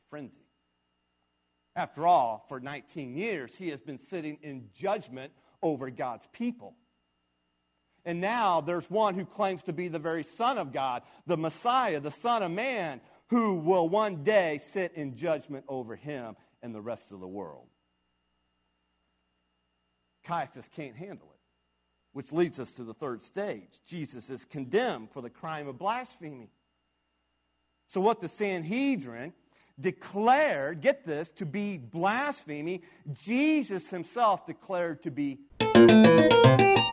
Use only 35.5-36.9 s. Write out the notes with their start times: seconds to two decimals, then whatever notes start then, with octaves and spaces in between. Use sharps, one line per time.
35.60 A4
35.75 A#2
35.89 A3
36.04 E3
36.18 D#4
36.31 A#4
36.44 C3
36.59 G4
36.76 A#5